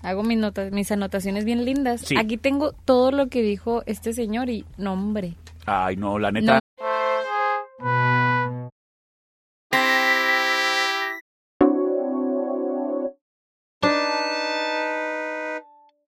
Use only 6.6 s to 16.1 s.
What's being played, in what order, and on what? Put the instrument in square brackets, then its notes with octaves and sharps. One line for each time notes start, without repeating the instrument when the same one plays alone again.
[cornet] A3 [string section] C5
[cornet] G#4
[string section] B2 [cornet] B4
[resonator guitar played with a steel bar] C4 [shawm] E4 [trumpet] G4 [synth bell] A#6 B6
[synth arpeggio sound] C4 D4 E4 F#4 C#5
[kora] D4 [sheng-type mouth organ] D#4 B4 [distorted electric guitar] A5